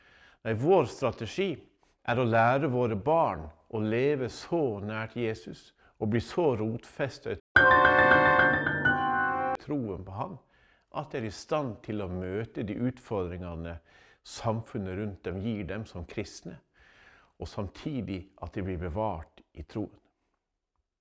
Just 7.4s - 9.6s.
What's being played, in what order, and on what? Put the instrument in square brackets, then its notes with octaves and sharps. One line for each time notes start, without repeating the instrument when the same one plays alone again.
[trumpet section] D4 F#4 C5 [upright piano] G6
[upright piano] A6
G6
A6
G6
A6
G6
A6
G6
[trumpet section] C4 F#4 C5 G5 [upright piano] F#6